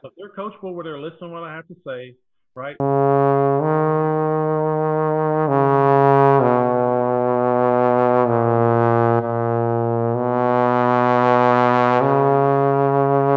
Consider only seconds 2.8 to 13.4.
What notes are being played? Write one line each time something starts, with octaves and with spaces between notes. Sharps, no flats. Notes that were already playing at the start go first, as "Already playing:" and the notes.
Already playing: C#3
D#3
C#3
B2
A#2
A#2
B2
C#3